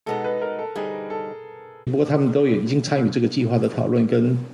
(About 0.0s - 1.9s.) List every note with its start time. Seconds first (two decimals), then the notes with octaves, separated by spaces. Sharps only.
0.06 B2 G#3 B3 D#4 A4
0.24 B4
0.42 A#4
0.59 A4
0.75 D3 G3 C4 D#4 G#4
1.10 A4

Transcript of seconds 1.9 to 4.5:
不过他们都已经参与这个计划的讨论跟。